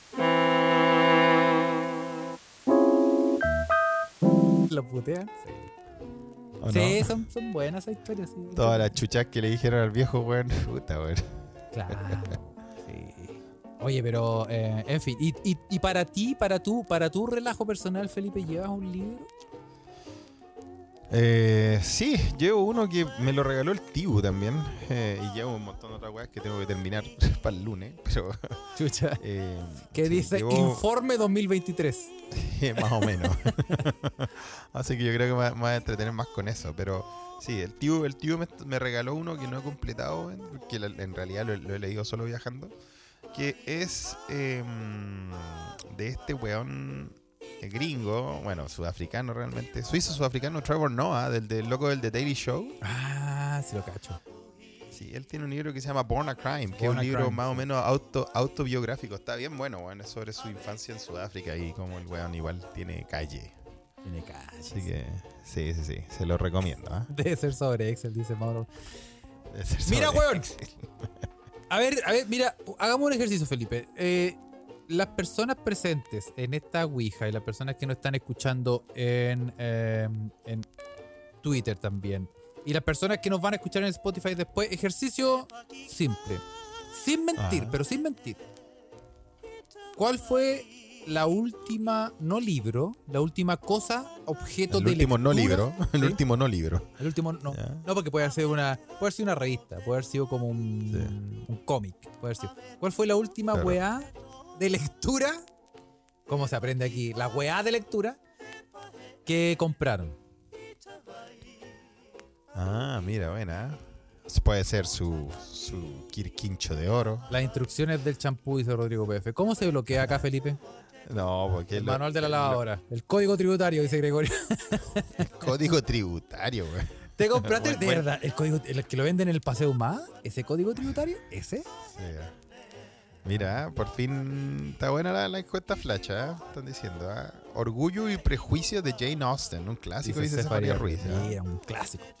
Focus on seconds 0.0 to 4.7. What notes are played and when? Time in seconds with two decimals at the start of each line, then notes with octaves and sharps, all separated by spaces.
0.15 E3 C4
2.67 C4 C#4 E4 F4 G#4 C#5
3.41 D#2 E5 G6
3.70 E5 D#6 G6
4.22 D#3 F3 G3 G#3 C4 E4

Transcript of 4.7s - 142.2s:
lo putean. Sí, ¿o Sí, no? son, son buenas esas historias, sí. Todas las chuchas que le dijeron al viejo, weón. Puta, weón. Claro. Oye, pero, eh, en fin. Y, y, y para ti, para tú, para tu relajo personal, Felipe, ¿llevas un libro? Eh, sí, llevo uno que me lo regaló el Tibu también. eh, y llevo un montón de otras weas que tengo que terminar para el lunes. Pero. Chucha. eh, Que sí, dice llevo- Informe 2023. más o menos. Así que yo creo que me, voy a entretener más con eso. Pero sí, el tío, el tío me, me regaló uno que no he completado, que la- en realidad lo, lo he leído solo viajando. Que es em, de este weón eh, gringo, bueno, sudafricano realmente, suizo-sudafricano, Trevor Noah, del, del loco del The Daily Show. Ah, sí lo cacho. Sí, él tiene un libro que se llama Born a Crime, que Born es un libro Crime, más o menos auto, autobiográfico. Está bien bueno, weón, es sobre su infancia en Sudáfrica y como el weón igual tiene calle. Tiene calle. Así que sí, sí, sí, se lo recomiendo. ¿ah? Debe ser sobre Excel, dice Mauro. Debe ser Mira, sobre weón. A ver, a ver, mira, hagamos un ejercicio, Felipe. Eh, las personas presentes en esta Ouija y las personas que nos están escuchando en, eh, en Twitter también, y las personas que nos van a escuchar en Spotify después, ejercicio simple. Sin mentir, Ajá. pero sin mentir. ¿Cuál fue la última, no libro, la última cosa, objeto El de último no libro. El último no libro. El último, no. No, porque puede haber sido una. Puede haber sido una revista, puede haber sido como un, Sí. un cómic. Puede haber sido. ¿Cuál fue la última Claro. weá de lectura? ¿Cómo se aprende aquí? La weá de lectura que compraron. Ah, mira, buena. Puede ser su, su quirquincho de oro. Las instrucciones del champú, dice Rodrigo PF. ¿Cómo se bloquea acá, Felipe? No, porque El lo- manual de la lo- lavadora. El código tributario, dice Gregorio. el código tributario, güey. ¿Te compraste Bueno, de bueno. verdad el código el que lo venden en el Paseo Más? ¿Ese código tributario? ¿Ese? Sí. Mira, por fin está buena la, la encuesta flash, ¿ah? Están diciendo, ¿ah? Orgullo y prejuicio de Jane Austen, un clásico, dice Cefaria Ruiz. ¿ah? Mira, un clásico.